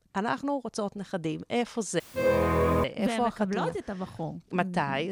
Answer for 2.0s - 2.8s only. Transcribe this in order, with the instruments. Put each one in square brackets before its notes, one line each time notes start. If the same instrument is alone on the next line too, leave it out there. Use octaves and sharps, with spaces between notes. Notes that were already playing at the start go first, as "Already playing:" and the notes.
[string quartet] E2 B2 G#3 C5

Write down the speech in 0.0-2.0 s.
אנחנו רוצות נכדים, איפה זה?